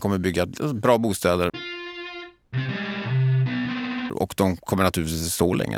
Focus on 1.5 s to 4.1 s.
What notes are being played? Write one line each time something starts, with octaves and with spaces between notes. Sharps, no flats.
F4
C3 C4
G3 G#3
A2 C3
B1 B3
B3 C4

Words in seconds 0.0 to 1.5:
kommer bygga bra bostäder